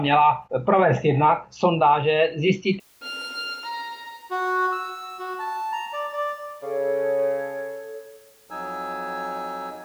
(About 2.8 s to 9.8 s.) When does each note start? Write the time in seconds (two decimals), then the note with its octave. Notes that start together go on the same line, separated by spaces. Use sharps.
3.02 F6
3.65 A#5
4.31 F#4
4.72 E6
5.19 F#4
5.39 A5
5.72 A#5
5.93 D5
6.13 D5
6.62 C#3 A4 C#5
8.51 F2 F#3 D#4 G#5 E6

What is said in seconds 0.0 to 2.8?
měla provést jednak sondáže, zjistit,